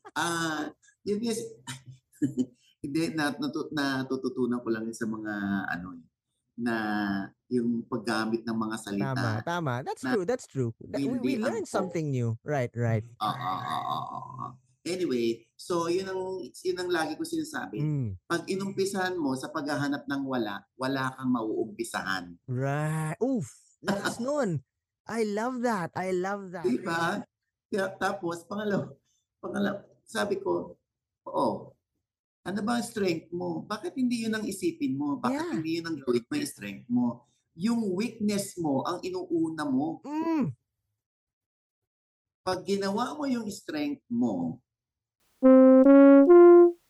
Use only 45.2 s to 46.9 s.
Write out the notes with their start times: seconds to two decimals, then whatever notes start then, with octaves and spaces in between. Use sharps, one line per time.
45.44 C4
45.85 C#4
46.28 F4